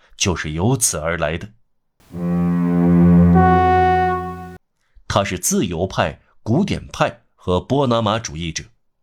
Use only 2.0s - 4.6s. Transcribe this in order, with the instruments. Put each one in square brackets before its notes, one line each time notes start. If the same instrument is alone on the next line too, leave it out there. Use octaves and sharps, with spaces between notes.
[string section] F2
[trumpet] F#4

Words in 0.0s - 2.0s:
就是由此而来的。